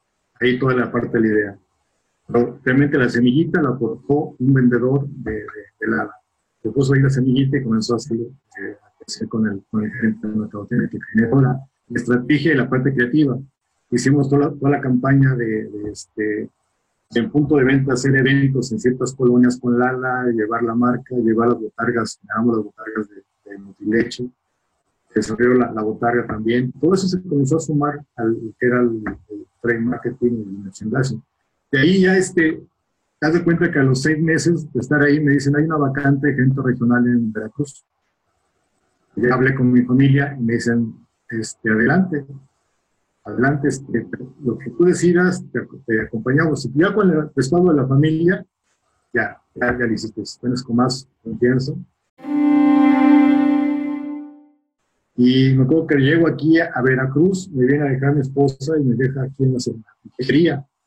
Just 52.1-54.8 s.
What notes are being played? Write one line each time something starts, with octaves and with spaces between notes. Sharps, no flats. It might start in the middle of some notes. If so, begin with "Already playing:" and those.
C4 D4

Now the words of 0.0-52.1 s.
ahí toda la parte de la idea. Pero realmente la semillita la aportó un vendedor de, de, de la, que puso ahí la semillita y comenzó a hacerlo eh, con el, con el gerente de mercadotecnia que generó la estrategia y la parte creativa. Hicimos toda, toda la campaña de, de este, en punto de venta, hacer eventos en ciertas colonias con Lala, llevar la marca, llevar las botargas, ganamos las botargas de, de Motileche, desarrolló la, la botarga también. Todo eso se comenzó a sumar al que era el, el trade marketing y el merchandising. De ahí ya este, te das de cuenta que a los seis meses de estar ahí me dicen, hay una vacante de gerente regional en Veracruz. Ya hablé con mi familia y me dicen, este, adelante, adelante, este, lo que tú decidas, te, te acompañamos. Y ya con el respaldo de la familia, ya, ya, ya hiciste, tienes con más confianza.